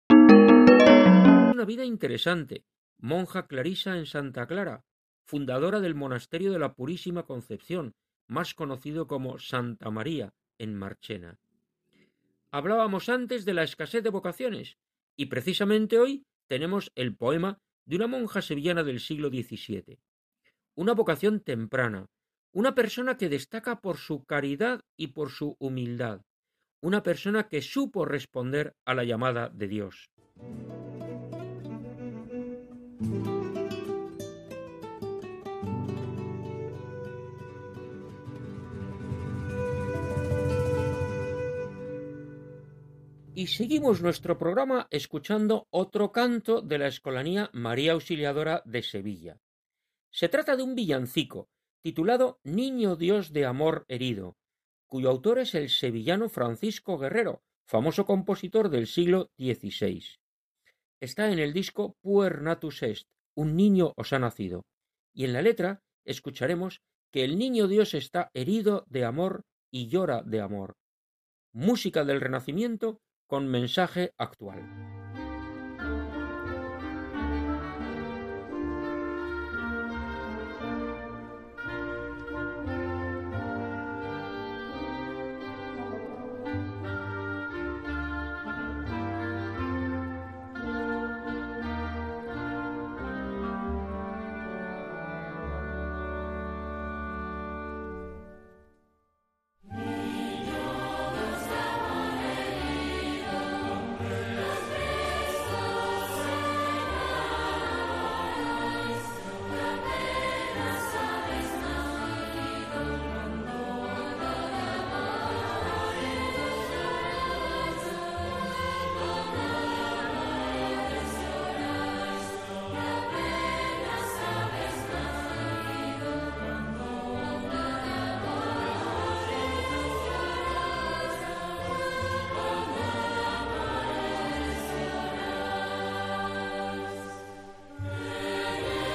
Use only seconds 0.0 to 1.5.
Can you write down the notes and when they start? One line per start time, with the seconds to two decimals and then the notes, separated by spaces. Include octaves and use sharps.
0.10 B3 D#4
0.29 G#3 A#4
0.48 B3 D#4
0.67 G#3 B4
0.80 D#5
0.86 B3 D#4 C#5
1.06 F#3
1.25 A#3 C#4